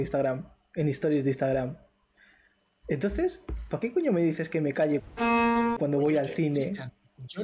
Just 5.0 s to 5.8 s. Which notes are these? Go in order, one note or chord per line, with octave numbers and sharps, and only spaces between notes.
A#3